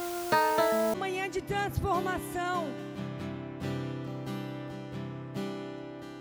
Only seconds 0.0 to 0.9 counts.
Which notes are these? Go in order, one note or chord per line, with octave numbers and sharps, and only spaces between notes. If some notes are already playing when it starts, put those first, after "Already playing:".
Already playing: F4
D#4 A4
E4
A3